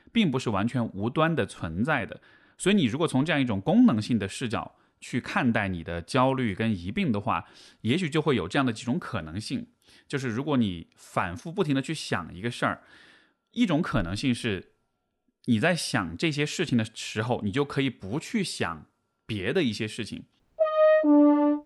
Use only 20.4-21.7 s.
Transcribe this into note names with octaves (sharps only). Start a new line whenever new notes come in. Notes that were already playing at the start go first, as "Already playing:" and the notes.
D#5
D4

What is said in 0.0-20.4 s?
并不是完全无端的存在的，所以你如果从这样一种功能性的视角去看待你的焦虑跟疑病的话，也许就会有这样的几种可能性，就是如果你反复不停的去想一个事儿，一种可能性是你在想这些事情的时候，你就可以不去想别的一些事情。